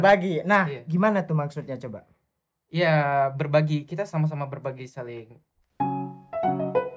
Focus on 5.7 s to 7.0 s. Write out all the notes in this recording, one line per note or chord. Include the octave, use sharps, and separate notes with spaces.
C#3 F#3 G#5
E5
C#3 F#3 F#5
D#5
B4